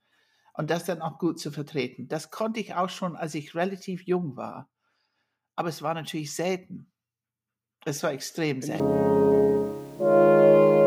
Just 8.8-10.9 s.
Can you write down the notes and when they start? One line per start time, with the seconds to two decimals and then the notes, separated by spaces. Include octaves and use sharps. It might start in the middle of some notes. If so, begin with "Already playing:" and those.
Already playing: F2 C#3 G#3 D#4
9.97 D#3 G#3 F4 C#5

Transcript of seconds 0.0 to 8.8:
Und das dann auch gut zu vertreten. Das konnte ich auch schon, als ich relativ jung war. Aber es war natürlich selten. Es war extrem selten.